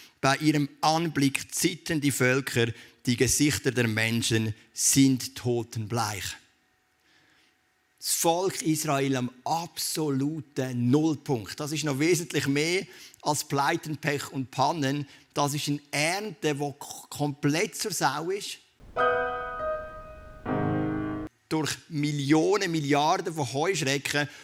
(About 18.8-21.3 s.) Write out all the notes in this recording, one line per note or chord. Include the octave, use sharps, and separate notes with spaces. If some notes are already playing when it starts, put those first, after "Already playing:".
B4 E5 F#5 D#6 F#6 G6
D#5
G#2 C3 D#3